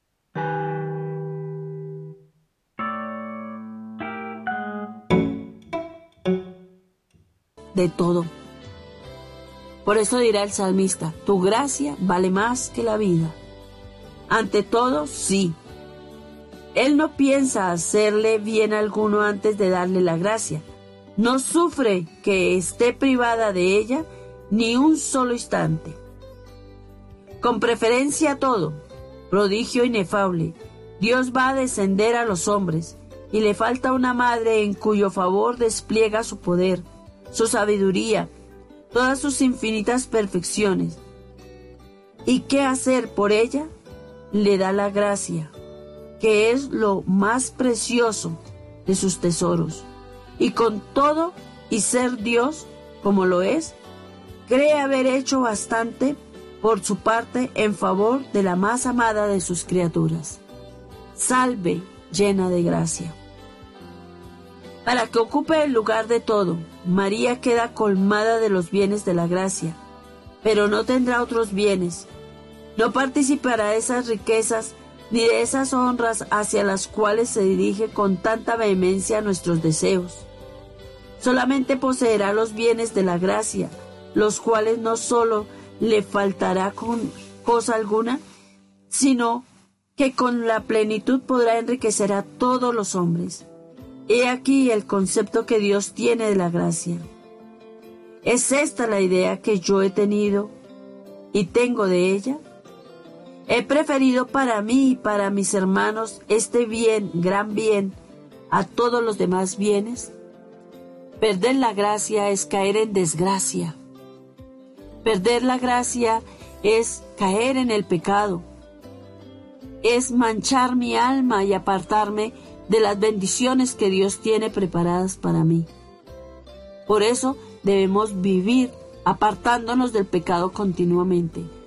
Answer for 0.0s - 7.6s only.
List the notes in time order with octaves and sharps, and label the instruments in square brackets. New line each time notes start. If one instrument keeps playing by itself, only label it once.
[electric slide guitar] D#3 B4 G#5 [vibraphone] G4
[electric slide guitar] A2 [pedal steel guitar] C#5 D5 [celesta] E6
[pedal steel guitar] E4 G4 A#4
[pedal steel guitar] G#3 F#6 [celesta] F#5
[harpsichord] A1 A2 F#3 C#4 B5
E4
F#3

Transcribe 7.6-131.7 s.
de todo. Por eso dirá el salmista, tu gracia vale más que la vida. Ante todo, sí, él no piensa hacerle bien a alguno antes de darle la gracia. No sufre que esté privada de ella ni un solo instante. Con preferencia a todo, prodigio inefable, Dios va a descender a los hombres y le falta una madre en cuyo favor despliega su poder, su sabiduría, todas sus infinitas perfecciones. ¿Y qué hacer por ella? Le da la gracia que es lo más precioso de sus tesoros. Y con todo y ser Dios como lo es, cree haber hecho bastante por su parte en favor de la más amada de sus criaturas. Salve llena de gracia. Para que ocupe el lugar de todo, María queda colmada de los bienes de la gracia, pero no tendrá otros bienes. No participará de esas riquezas ni de esas honras hacia las cuales se dirige con tanta vehemencia nuestros deseos. Solamente poseerá los bienes de la gracia, los cuales no sólo le faltará con cosa alguna, sino que con la plenitud podrá enriquecer a todos los hombres. He aquí el concepto que Dios tiene de la gracia. ¿Es esta la idea que yo he tenido y tengo de ella? He preferido para mí y para mis hermanos este bien, gran bien, a todos los demás bienes. Perder la gracia es caer en desgracia. Perder la gracia es caer en el pecado. Es manchar mi alma y apartarme de las bendiciones que Dios tiene preparadas para mí. Por eso debemos vivir apartándonos del pecado continuamente